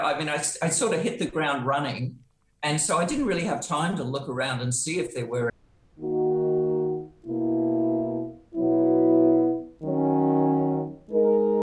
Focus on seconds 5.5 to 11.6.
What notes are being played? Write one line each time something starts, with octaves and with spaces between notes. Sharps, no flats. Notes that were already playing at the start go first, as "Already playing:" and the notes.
D#3 A#3 D#4 F#4
B2 A#3 E4
B2 F#3 B3 E4
D#3 F#3 C#4
G#3 D#4 A#4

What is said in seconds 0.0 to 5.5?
I mean, I, I sort of hit the ground running, and so I didn't really have time to look around and see if there were